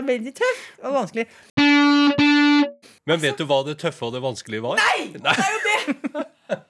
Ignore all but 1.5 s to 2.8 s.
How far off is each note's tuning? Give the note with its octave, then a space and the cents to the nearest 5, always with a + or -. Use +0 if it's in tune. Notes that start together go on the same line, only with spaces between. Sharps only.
D4 -30
D4 -10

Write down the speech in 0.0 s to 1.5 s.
er veldig tøft og vanskelig.